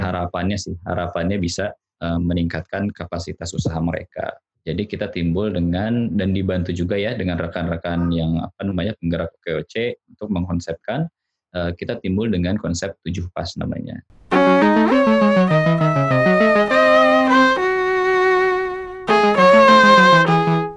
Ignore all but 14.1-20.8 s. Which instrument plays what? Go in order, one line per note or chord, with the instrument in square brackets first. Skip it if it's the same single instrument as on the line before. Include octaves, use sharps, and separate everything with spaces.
[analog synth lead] F#3 [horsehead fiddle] C#4
[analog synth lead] F#3
[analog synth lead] G#3 [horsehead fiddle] D#4
[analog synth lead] A3
[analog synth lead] C4 [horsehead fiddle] C#5
[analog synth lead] A3
G#3
F#3
[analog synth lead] D#3 [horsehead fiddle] D#5
[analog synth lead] E3
[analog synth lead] D#3 [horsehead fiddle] E5
[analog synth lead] C#3
[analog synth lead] C3 [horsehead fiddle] D#5
[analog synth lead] F#3
A3
G#3
[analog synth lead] C4 [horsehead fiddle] D#5
[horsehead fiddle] C5
F#4
[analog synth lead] A3 [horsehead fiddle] G#4
[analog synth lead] G#3
[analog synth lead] F#3 [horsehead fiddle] C#5
[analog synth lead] A3
[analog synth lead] A3 [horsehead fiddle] C5
[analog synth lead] G#3
F#3
E3
[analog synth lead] E3 [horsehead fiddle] G#4
[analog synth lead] E3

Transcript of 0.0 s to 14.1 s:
harapannya sih, harapannya bisa eh, meningkatkan kapasitas usaha mereka. Jadi kita timbul dengan dan dibantu juga ya dengan rekan-rekan yang apa namanya penggerak OKOC untuk mengkonsepkan eh, kita timbul dengan konsep tujuh pas namanya.